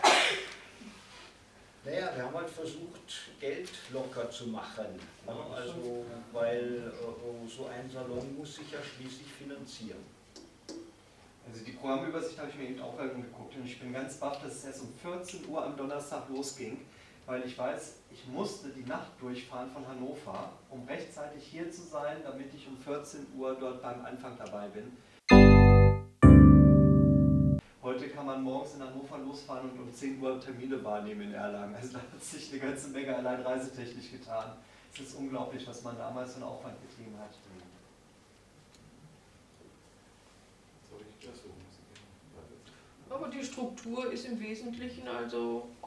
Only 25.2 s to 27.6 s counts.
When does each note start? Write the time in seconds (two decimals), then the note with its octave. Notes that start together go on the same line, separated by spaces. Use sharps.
25.29 G1 G3 B3 A5 D#6 C7
26.23 D2 G2 C3 D5